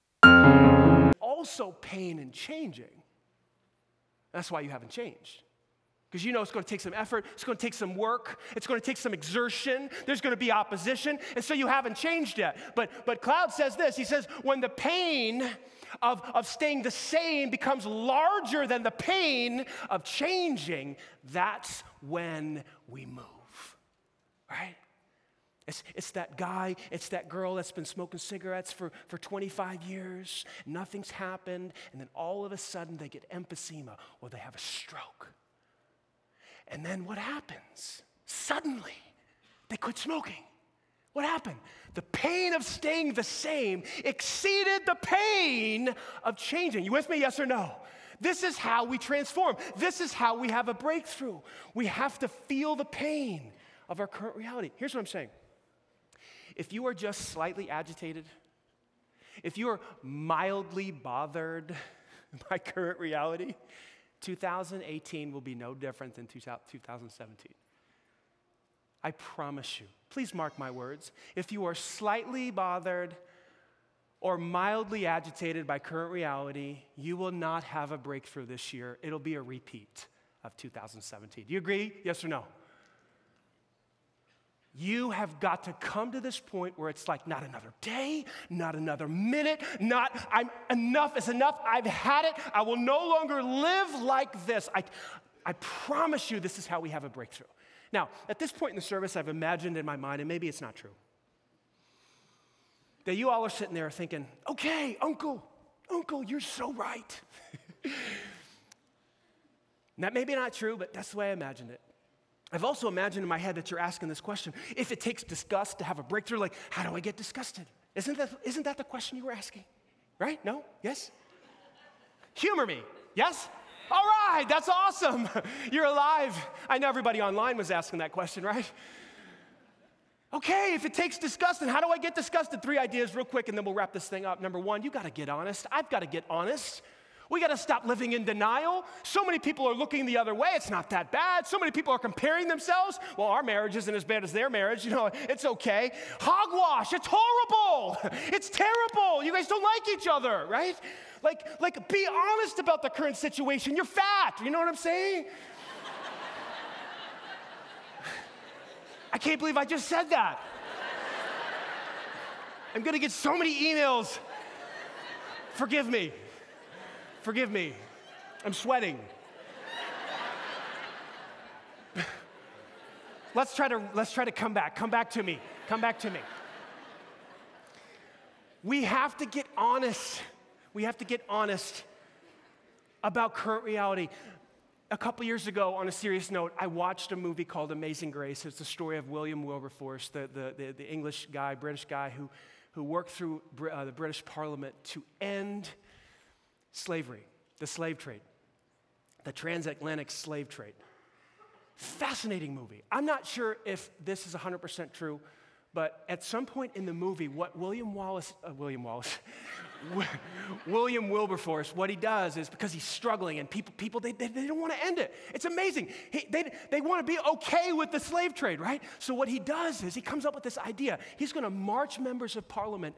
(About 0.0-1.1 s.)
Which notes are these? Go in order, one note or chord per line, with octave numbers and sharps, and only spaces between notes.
F2 F6
C#3
F2
E3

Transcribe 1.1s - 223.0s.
also pain in changing. That's why you haven't changed. Because you know it's going to take some effort, it's going to take some work, it's going to take some exertion, there's going to be opposition, and so you haven't changed yet. But, but Cloud says this He says, when the pain of, of staying the same becomes larger than the pain of changing, that's when we move, right? It's, it's that guy, it's that girl that's been smoking cigarettes for, for 25 years, nothing's happened, and then all of a sudden they get emphysema or they have a stroke and then what happens? Suddenly, they quit smoking. What happened? The pain of staying the same exceeded the pain of changing. You with me, yes or no? This is how we transform. This is how we have a breakthrough. We have to feel the pain of our current reality. Here's what I'm saying if you are just slightly agitated, if you are mildly bothered by current reality, 2018 will be no different than 2017. I promise you. Please mark my words. If you are slightly bothered, or mildly agitated by current reality, you will not have a breakthrough this year. It'll be a repeat of 2017. Do you agree? Yes or no? You have got to come to this point where it's like not another day, not another minute, not I'm enough is enough. I've had it. I will no longer live like this. I, I promise you, this is how we have a breakthrough. Now, at this point in the service, I've imagined in my mind, and maybe it's not true, that you all are sitting there thinking, okay, Uncle, Uncle, you're so right. that may be not true, but that's the way I imagined it. I've also imagined in my head that you're asking this question if it takes disgust to have a breakthrough, like, how do I get disgusted? Isn't that, isn't that the question you were asking? Right? No? Yes? Humor me. Yes? All right, that's awesome. You're alive. I know everybody online was asking that question, right? Okay, if it takes disgust, then how do I get disgusted? Three ideas, real quick, and then we'll wrap this thing up. Number one, you gotta get honest. I've gotta get honest. We got to stop living in denial. So many people are looking the other way. It's not that bad. So many people are comparing themselves. Well, our marriage isn't as bad as their marriage. You know, it's okay. Hogwash. It's horrible. It's terrible. You guys don't like each other, right? Like, like, be honest about the current situation. You're fat. You know what I'm saying? I can't believe I just said that. I'm gonna get so many emails. Forgive me. Forgive me. I'm sweating. let's try to let's try to come back. Come back to me. Come back to me. We have to get honest. We have to get honest about current reality. A couple years ago, on a serious note, I watched a movie called Amazing Grace. It's the story of William Wilberforce, the, the, the, the English guy, British guy, who, who worked through uh, the British Parliament to end slavery, the slave trade, the transatlantic slave trade. Fascinating movie. I'm not sure if this is 100% true, but at some point in the movie, what William Wallace, uh, William Wallace, William Wilberforce, what he does is because he's struggling and people, people they, they, they don't want to end it. It's amazing. He, they, they want to be okay with the slave trade, right? So what he does is he comes up with this idea. He's going to march members of parliament